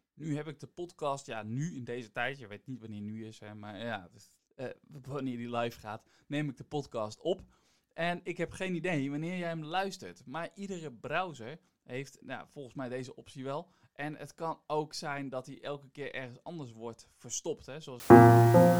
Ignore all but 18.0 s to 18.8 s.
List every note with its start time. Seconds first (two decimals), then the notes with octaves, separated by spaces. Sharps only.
18.10 A#2
18.54 F3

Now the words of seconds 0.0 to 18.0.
Nu heb ik de podcast, ja, nu in deze tijd, je weet niet wanneer nu is, hè, maar ja, uh, wanneer die live gaat, neem ik de podcast op. En ik heb geen idee wanneer jij hem luistert. Maar iedere browser heeft nou, volgens mij deze optie wel. En het kan ook zijn dat hij elke keer ergens anders wordt verstopt, hè, zoals